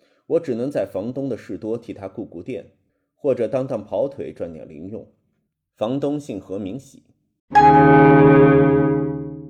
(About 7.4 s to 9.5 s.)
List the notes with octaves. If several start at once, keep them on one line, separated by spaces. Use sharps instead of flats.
D#2 C#3 G#5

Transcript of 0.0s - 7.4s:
我只能在房东的士多替他顾顾店，或者当当跑腿赚点零用。房东姓何明喜，